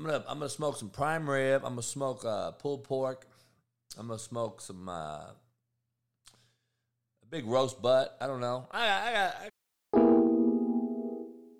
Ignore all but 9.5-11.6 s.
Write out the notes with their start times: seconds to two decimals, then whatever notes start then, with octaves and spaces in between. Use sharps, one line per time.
9.93 A#3 B3 E4 G4 G#4